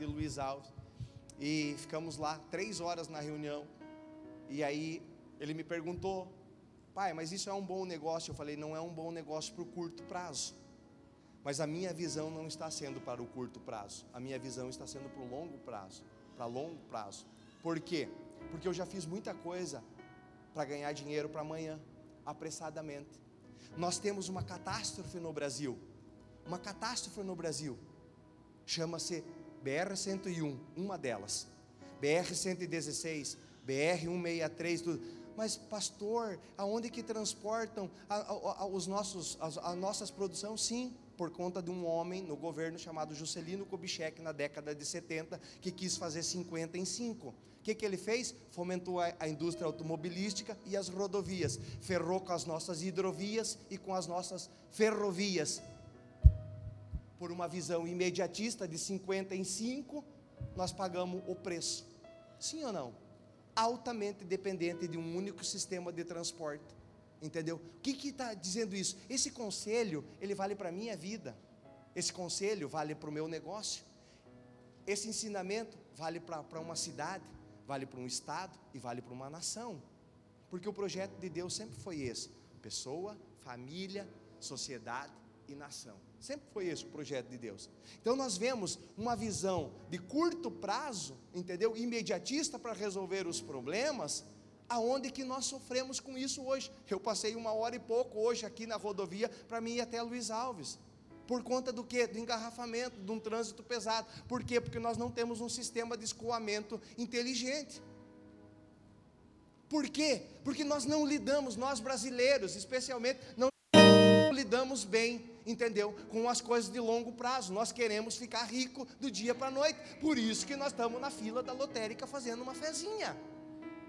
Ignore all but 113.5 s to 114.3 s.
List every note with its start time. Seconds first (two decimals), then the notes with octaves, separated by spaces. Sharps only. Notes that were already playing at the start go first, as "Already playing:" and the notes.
113.74 A2 G3 D#4 A#4 D#5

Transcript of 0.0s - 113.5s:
de Luiz Alves. E ficamos lá três horas na reunião. E aí ele me perguntou, pai, mas isso é um bom negócio? Eu falei, não é um bom negócio para o curto prazo. Mas a minha visão não está sendo para o curto prazo. A minha visão está sendo para o longo prazo. Para longo prazo. Por quê? Porque eu já fiz muita coisa para ganhar dinheiro para amanhã, apressadamente. Nós temos uma catástrofe no Brasil. Uma catástrofe no Brasil. Chama-se BR-101, uma delas. BR-116, BR-163, tudo. Mas, pastor, aonde que transportam a, a, a, os nossos, a, a nossas produções? Sim, por conta de um homem no governo chamado Juscelino Kubitschek, na década de 70, que quis fazer 50 em 5. O que, que ele fez? Fomentou a, a, indústria automobilística e as rodovias, ferrou com as nossas hidrovias e com as nossas ferrovias por uma visão imediatista de 50 em 5, nós pagamos o preço. Sim ou não? Altamente dependente de um único sistema de transporte. Entendeu? O que está dizendo isso? Esse conselho, ele vale para a minha vida. Esse conselho vale para o meu negócio. Esse ensinamento vale para uma cidade, vale para um estado e vale para uma nação. Porque o projeto de Deus sempre foi esse: pessoa, família, sociedade e nação. Sempre foi esse o projeto de Deus. Então nós vemos uma visão de curto prazo, entendeu? Imediatista para resolver os problemas, aonde que nós sofremos com isso hoje. Eu passei uma hora e pouco hoje aqui na rodovia para mim ir até Luiz Alves. Por conta do que? Do engarrafamento, de um trânsito pesado. Por quê? Porque nós não temos um sistema de escoamento inteligente. Por quê? Porque nós não lidamos, nós brasileiros, especialmente, não